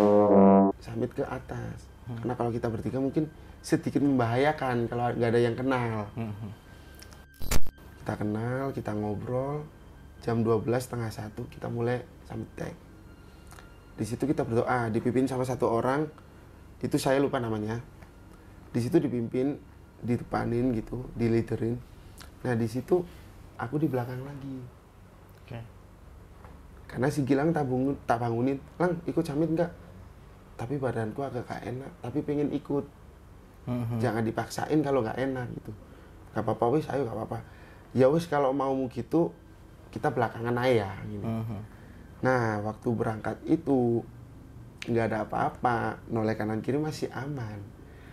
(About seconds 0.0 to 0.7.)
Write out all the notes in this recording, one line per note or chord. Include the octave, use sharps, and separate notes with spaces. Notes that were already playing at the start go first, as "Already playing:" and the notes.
Already playing: G#2
G2